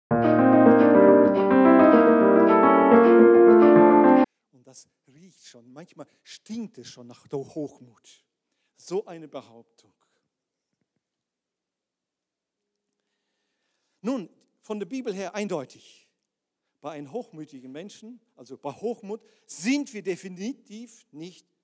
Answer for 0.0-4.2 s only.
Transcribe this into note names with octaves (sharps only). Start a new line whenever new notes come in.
A#2
D#4
C4
D#4
A#3
D4
G3
G3
G3
G3
C4
E4
D#4
A#3
A#3
G3
E4
A4
C#4
A4
A#3
F4
A#3
F4
A3
D4
F3
D4
C4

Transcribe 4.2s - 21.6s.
Und das riecht schon, manchmal stinkt es schon nach Hochmut. So eine Behauptung. Nun, von der Bibel her eindeutig bei einem hochmütigen Menschen, also bei Hochmut, sind wir definitiv nicht